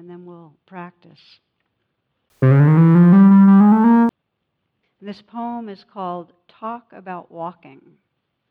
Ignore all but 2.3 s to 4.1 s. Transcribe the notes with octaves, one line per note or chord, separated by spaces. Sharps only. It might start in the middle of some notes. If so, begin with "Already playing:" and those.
C3
C#3
D3
D#3
E3
F3
G3
G3
G3
G#3
A3
A#3